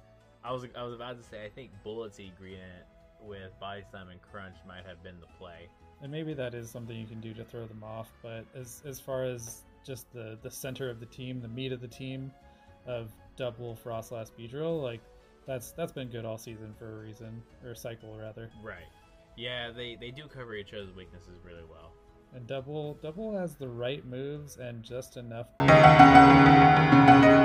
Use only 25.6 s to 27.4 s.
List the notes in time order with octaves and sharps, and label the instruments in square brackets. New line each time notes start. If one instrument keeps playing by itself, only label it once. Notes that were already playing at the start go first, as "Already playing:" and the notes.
Already playing: [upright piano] C#2
D#2 D#5
D#2 F#5
C#3 F#5
C#3 F#5
D#2
D#2
D#2
D#2
C#3
C#3 F#5
D#5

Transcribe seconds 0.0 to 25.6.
I was I was about to say I think Bullet Seed Greedent with Body Slam and Crunch might have been the play. and maybe that is something you can do to throw them off. But as as far as just the the center of the team, the meat of the team, of double frost Froslass Beedrill, like that's that's been good all season for a reason, or cycle rather. Right. Yeah, they they do cover each other's weaknesses really well. And double double has the right moves and just enough